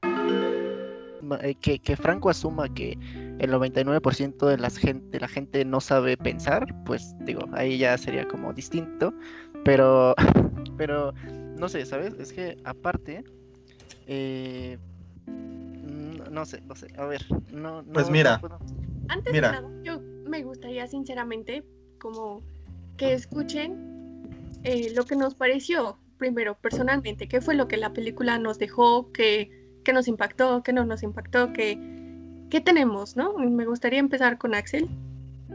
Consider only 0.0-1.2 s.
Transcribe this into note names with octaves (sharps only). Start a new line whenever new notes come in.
G3 C4 F4
G#4
A#4
C5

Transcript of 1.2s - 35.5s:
eh, que, que, Franco asuma que el 99% de, las gente, de la gente no sabe pensar, pues digo, ahí ya sería como distinto. Pero, pero, no sé, ¿sabes? Es que aparte, eh, no, sé, no sé, a ver, no... pues mira, antes de nada, yo me gustaría sinceramente como que escuchen lo que nos pareció primero, personalmente, ¿qué fue lo que la película nos dejó? ¿Qué, nos impactó? ¿Qué no nos impactó? ¿Qué, ¿Qué tenemos? ¿no? Me gustaría empezar con Axel.